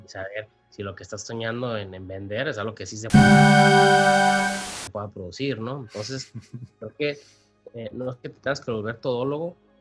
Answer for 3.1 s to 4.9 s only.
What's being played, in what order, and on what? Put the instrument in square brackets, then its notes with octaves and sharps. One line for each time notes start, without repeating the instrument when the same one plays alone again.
[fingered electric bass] D3 G#3 [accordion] G3 F#5 G6